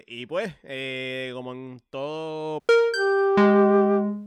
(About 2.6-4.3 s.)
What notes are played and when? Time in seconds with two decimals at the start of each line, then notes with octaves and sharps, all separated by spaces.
2.69 A#4
2.94 G4 G6
3.37 G#3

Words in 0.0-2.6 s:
y pues, eh, como en todo